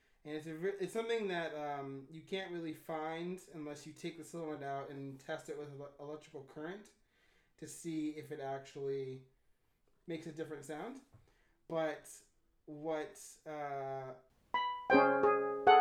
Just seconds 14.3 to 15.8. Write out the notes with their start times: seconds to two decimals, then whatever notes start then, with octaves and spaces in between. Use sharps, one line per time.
14.54 B5
14.90 C#4 G#4 C5 G5
15.23 G#4
15.67 G#4 A4 F#5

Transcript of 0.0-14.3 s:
and it's a it's something that um, you can't really find unless you take the solenoid out and test it with electrical current to see if it actually makes a different sound. But what uh,